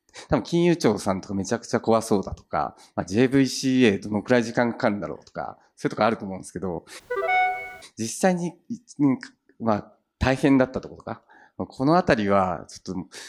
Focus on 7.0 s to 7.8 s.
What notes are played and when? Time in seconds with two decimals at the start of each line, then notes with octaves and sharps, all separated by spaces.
7.11 B4
7.16 G4
7.22 E5
7.28 F#5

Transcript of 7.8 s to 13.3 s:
実際に、まあ、大変だったところとか、このあたりは、ちょっと、